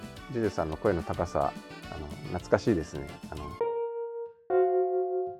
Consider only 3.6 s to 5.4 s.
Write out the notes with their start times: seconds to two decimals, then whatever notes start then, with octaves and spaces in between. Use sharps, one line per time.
3.61 A#4
4.50 F#4 C5 F5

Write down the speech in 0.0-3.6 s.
ジュジュさんの声の高さあの懐かしいですねあの